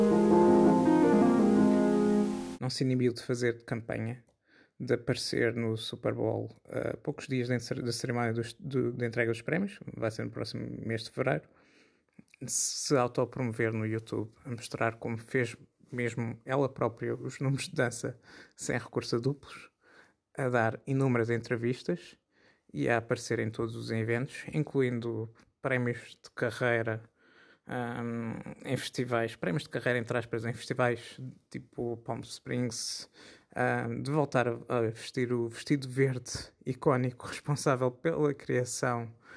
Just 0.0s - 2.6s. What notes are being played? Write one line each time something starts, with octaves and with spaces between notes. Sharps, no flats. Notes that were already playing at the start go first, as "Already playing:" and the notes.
Already playing: G#3 G4 A#4
F3
F3
C4
F3
F3 D#4
D4 A#4
G#3
A#3 C4
G#3 C4
F3